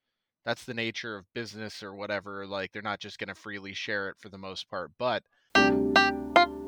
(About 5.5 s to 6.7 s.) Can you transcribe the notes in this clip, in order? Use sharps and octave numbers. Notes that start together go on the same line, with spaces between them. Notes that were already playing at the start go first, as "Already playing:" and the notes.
D2 C3 G3 D4 G4
G4
F4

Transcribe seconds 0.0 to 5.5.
that's the nature of business or whatever. Like they're not just going to freely share it for the most part. But